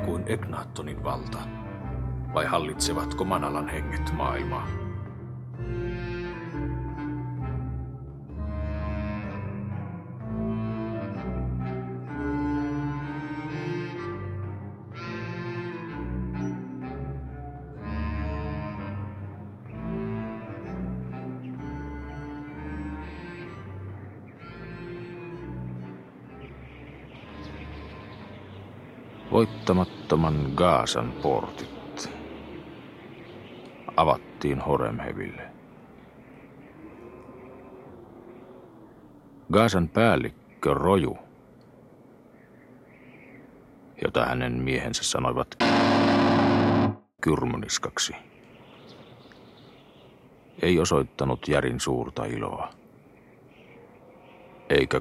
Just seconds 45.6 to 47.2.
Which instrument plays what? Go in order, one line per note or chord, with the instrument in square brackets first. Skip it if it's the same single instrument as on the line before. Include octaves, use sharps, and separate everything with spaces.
[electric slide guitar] G#2 A#3 C#4 D4 F4